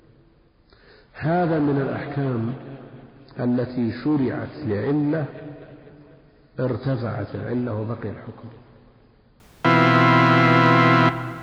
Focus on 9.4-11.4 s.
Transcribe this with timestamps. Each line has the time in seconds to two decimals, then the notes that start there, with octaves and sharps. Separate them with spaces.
9.65 B2 E3 C4 E4 F4